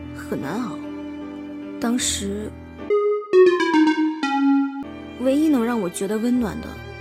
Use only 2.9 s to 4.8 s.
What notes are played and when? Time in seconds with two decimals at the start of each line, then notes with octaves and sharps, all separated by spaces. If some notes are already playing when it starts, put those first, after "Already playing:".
Already playing: G#4
3.33 F#4
3.46 F4
3.60 E4
3.74 D#4
3.87 D#4
4.23 C#4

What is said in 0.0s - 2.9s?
很难熬。当时，